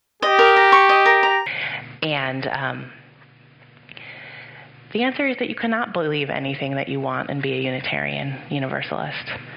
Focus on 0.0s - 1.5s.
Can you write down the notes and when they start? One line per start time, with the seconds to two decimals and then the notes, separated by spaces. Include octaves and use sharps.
0.22 G4 D#5
0.39 A#4
0.56 A#5
0.72 C#6
0.89 D#5
1.06 A#4
1.23 A#5